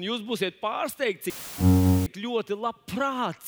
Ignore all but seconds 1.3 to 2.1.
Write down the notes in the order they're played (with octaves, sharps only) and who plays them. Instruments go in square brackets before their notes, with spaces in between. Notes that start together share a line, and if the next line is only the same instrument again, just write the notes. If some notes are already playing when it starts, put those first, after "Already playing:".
[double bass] F#2